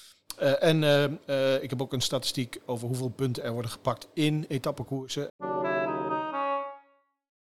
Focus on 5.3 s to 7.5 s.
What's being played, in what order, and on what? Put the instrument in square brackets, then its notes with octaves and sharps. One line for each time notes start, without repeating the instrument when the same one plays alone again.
[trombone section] D#2 C#3 F#3 [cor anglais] D4
[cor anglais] E4
D#4
D#4
C#4